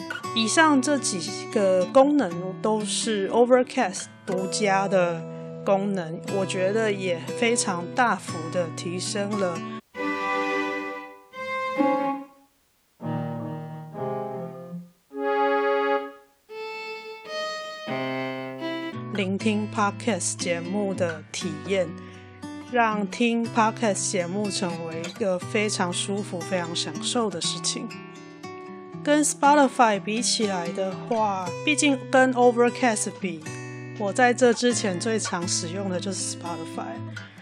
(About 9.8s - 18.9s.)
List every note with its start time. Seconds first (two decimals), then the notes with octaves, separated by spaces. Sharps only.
9.97 D4 G4 B4
11.36 C5
11.77 C#4
13.00 A#2 D#3
13.42 D#3
13.93 C3 G#3
14.38 F3
15.13 C#4 G#4
16.53 A4
17.27 D#5
17.87 C3
18.60 E4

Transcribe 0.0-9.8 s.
以上这几个功能都是 Overcast 独家的 功能，我觉得也非常大幅的提升了